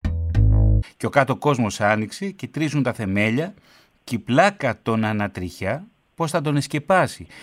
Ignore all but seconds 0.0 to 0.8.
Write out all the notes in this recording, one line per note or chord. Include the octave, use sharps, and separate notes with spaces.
E2
G#1